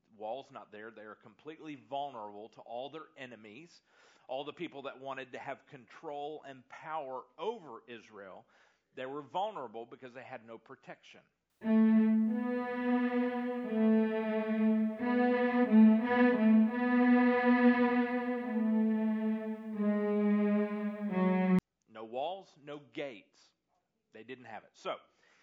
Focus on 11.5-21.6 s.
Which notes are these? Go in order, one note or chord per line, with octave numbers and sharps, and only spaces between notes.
A3
B3
A3
B3
A3
B3
A3
B3
A3
G#3
F#3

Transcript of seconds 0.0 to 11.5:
wall's not there, they are completely vulnerable to all their enemies, all the people that wanted to have control and power over Israel. They were vulnerable because they had no protection.